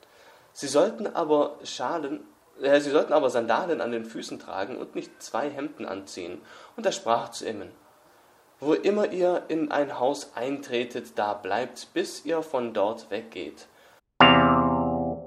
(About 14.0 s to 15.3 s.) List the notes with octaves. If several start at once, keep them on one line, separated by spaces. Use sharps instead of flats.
E2 C3 F5